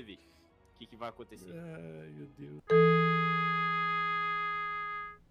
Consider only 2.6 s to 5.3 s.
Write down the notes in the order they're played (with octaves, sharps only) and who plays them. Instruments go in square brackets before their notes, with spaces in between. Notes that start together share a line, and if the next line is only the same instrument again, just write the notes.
[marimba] E3 A4 [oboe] G#4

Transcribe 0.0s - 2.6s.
ver que, que vai acontecer. Ai, meu Deus.